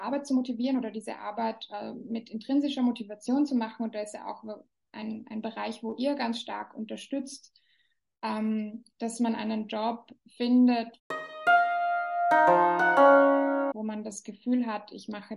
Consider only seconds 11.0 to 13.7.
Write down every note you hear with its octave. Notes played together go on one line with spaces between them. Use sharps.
D#5
F5
D#4
F3
F#5
C#4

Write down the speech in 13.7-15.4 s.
wo man das Gefühl hat, ich mache